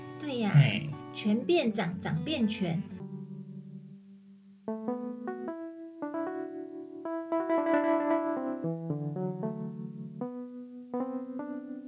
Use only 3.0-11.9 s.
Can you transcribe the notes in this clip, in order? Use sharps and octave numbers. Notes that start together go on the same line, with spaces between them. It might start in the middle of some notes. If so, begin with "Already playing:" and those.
Already playing: D3 F#3 G3
A3
B3
F#4
E4
D4
E4
F#4
E4
E4
F#4
E4
D4
E4
D4
E4
D4
E4
C4
E3
D3
F#3
A3
B3
B3
C4
D4